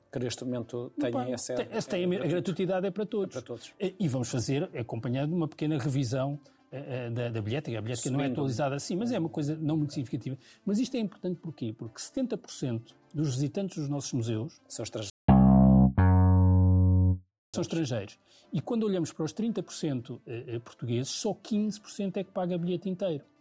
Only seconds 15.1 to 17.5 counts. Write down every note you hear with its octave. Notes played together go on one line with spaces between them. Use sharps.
C2
F#2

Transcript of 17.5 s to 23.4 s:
são estrangeiros. E quando olhamos para os 30% eh, portugueses, só 15% é que paga bilhete inteiro.